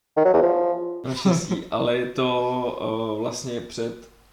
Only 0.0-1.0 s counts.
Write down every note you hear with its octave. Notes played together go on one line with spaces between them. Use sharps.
D#3
F#3
E2
F3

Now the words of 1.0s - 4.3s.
naštěstí, ale je to uh, vlastně před